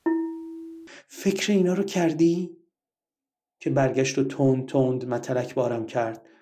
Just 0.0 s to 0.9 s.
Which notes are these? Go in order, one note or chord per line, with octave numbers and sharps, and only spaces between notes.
E4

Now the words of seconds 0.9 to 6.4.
فکر اینا رو کردی؟ که برگشت و تند تند متلک بارم کرد.